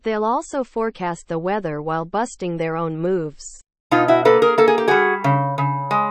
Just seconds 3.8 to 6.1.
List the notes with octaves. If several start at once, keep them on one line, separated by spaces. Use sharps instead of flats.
B2 D#4 F4
E4 F#4
A#3 A4 B4
G#4 A#4
A#3 A4
G#4
G4
G3 F#4 G#4
C#3
C#3
G#3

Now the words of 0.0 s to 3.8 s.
they'll also forecast the weather while busting their own moves.